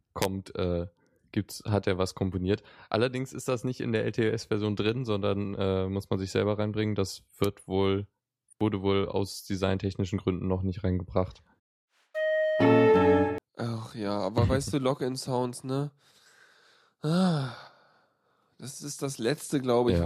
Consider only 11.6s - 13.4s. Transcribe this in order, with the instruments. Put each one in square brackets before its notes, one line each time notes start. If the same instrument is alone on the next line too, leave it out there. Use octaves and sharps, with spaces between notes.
[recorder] D#5
[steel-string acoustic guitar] A#2 C#4 [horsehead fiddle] A4
[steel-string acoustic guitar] F#2 D4 [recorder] G#5